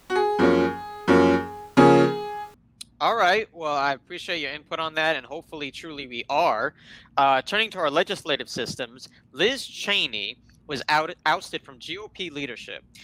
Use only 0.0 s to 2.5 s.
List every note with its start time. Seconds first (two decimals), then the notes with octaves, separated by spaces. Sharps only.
0.10 F#4
0.16 G#4
0.39 F#2 F3 A#3 C#4
1.08 F#2 F3 A#3 C#4
1.77 C#3 F3 A#3 C#4 G#4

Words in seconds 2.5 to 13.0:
All right. Well, I appreciate your input on that, and hopefully, truly, we are. Uh, turning to our legislative systems, Liz Cheney was out, ousted from GOP leadership.